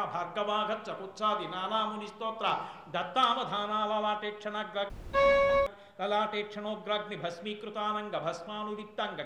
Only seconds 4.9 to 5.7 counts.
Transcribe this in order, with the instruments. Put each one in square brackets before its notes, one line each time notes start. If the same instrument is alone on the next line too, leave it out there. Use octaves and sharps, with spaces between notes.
[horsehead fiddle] C#5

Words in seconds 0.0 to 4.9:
భార్గవాగచ్చ కుత్సాది నానాముని స్తోత్ర. దత్తావధానాలలాటేక్షణ